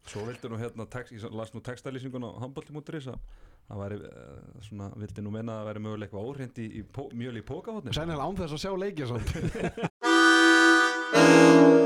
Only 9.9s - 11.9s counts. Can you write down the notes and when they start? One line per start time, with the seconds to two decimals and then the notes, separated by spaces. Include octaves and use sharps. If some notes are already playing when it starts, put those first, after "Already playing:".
10.04 B3 E4 G4
11.14 E3 G#3 A#3 C#4 D4 A#4